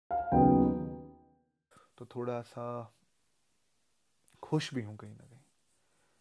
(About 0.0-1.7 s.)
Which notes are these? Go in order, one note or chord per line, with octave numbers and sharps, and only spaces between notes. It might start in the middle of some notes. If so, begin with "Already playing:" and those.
F5
D#2 C#3 F#3 B3 D#4 G5